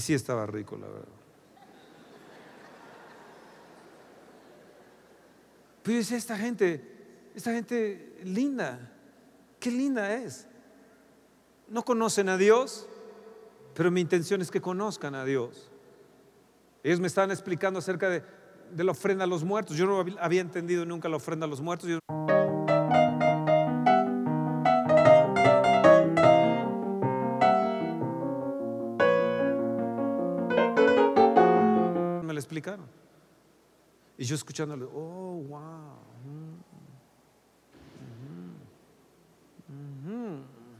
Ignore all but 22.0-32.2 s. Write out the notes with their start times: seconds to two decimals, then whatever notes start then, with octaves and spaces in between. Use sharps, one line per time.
22.09 D#3
22.28 G3 C#5 D#5
22.48 D#3
22.68 D#3 D5 E5
22.88 B3 F#5
22.94 D#5 F5
23.08 D#3
23.20 D#5 F5
23.27 D#3
23.47 D#3 D#5 F5
23.67 B3
23.86 G3 E5 F#5
24.06 B3
24.26 D#3
24.46 B3
24.65 B3 E5 F#5
24.85 D#3 D#5
24.97 E5
25.05 C3 D#5 F5
25.24 G3
25.36 F5
25.44 C3 D5 E5
25.64 G3 F5
25.73 E5
25.84 E3 C#5 D#5
26.04 E3
26.17 E5
26.23 C3 D#5 F5
26.43 A#3
26.62 G3
26.82 G3
27.02 C3
27.22 A#3
27.41 G3 E5 F#5
27.62 A#3
27.81 E3
28.01 C3
28.21 C#4
28.41 C#4
28.60 A#2
28.80 A#2
29.00 F3 B4 C#5
29.19 A#2
29.39 C#4
29.59 A#2
29.78 A#3
29.98 C#4
30.18 F3
30.38 A#3
30.50 B4
30.57 A#3 A#4 C5
30.76 C#4 A4 B4
30.87 B4
30.96 C#4 G#4 A#4
31.16 A#3 G4 A4
31.36 F3 F#4 G#4
31.55 A2
31.76 F3
31.95 F3